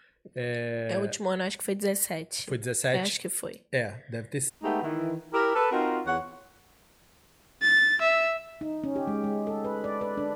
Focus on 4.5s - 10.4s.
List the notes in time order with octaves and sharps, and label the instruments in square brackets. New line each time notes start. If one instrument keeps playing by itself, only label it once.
[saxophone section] G#3 A3 B3 D#4 G4
D#3 E3
E4 G4 A#4
A4 B4
C4 D#4 F4 F#4 A#4
E2 C#5 F#5
[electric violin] A6
E5
[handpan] D#4
C#4
G4
G#3
G#3
A4
B4
D5
B4
D4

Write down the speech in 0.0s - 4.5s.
É... é... o último ano, acho que foi 17. Foi 17? É, acho que foi. É, deve ter.